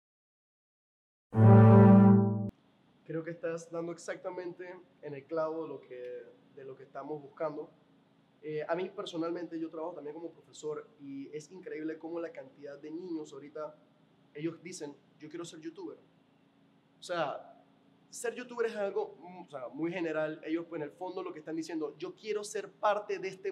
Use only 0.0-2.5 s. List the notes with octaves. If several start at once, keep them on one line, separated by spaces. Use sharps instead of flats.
A2 G3